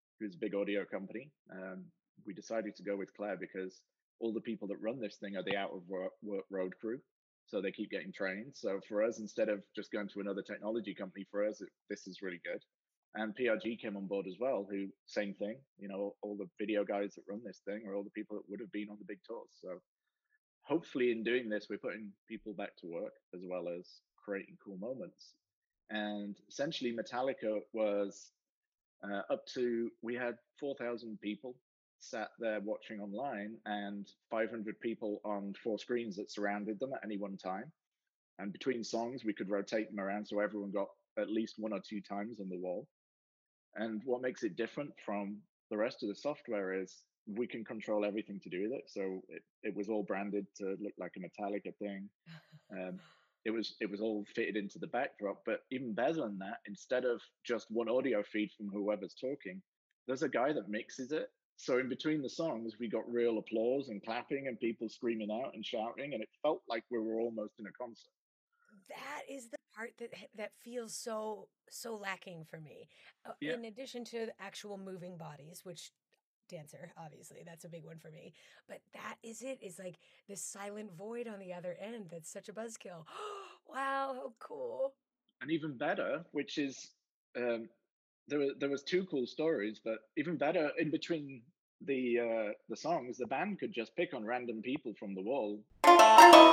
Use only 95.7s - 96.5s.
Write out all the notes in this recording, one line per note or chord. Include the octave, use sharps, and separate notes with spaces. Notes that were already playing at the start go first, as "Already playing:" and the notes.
D3 F4
A3 E5
F4 G4 A#5
B2 E4 D#5 C#6